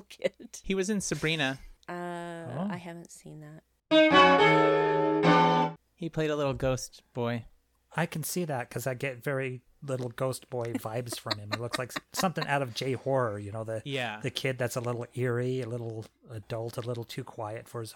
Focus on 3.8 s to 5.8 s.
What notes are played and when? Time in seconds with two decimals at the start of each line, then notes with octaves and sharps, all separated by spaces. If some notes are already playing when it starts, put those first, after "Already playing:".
3.91 D#4
4.10 F2 C#4 F#4
4.38 D#2 G#4 A4
5.23 E3 B3 D4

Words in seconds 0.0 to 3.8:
kid. He was in Sabrina. Uh, I haven't seen that.